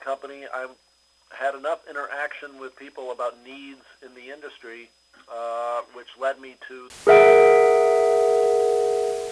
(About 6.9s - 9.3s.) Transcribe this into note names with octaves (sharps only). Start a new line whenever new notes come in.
G#4 A#4 E5 F#5 D7